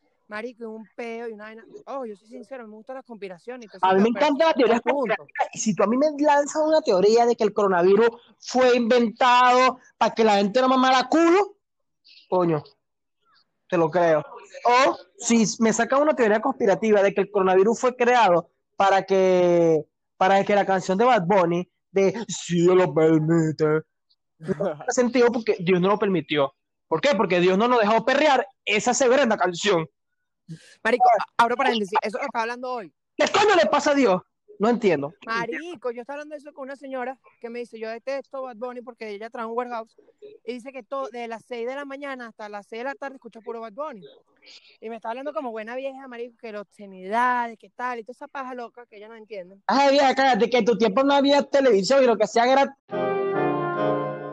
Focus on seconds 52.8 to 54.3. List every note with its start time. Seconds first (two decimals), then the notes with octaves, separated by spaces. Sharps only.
52.90 C3 F3 G#3 G4
53.33 D3 F3 G#3 F4
53.75 D3 G#3 C5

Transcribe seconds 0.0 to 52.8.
Marico, y un peo y una vaina. Oh, yo soy sincero, me gustan las conspiraciones. A mí me encanta la teoría. Y si tú a mí me lanzas una teoría de que el coronavirus fue inventado para que la gente no mamara culo, coño, te lo creo. O si me sacan una teoría conspirativa de que el coronavirus fue creado para que, para que la canción de Bad Bunny, de si Dios lo permite, no tiene sentido porque Dios no lo permitió. ¿Por qué? Porque Dios no nos dejó perrear esa severenda canción. Marico, a- abro paréntesis. Eso lo estaba hablando hoy. ¿Qué coño le pasa a Dios? No entiendo. Marico, yo estaba hablando de eso con una señora que me dice, yo detesto Bad Bunny porque ella en un warehouse y dice que todo, de las 6 de la mañana hasta las 6 de la tarde escucha puro Bad Bunny. Y me está hablando como buena vieja, marico, que la obscenidad, que tal, y toda esa paja loca que ella no entiende. Ay, vieja, cállate, que en tu tiempo no había televisión y lo que hacían era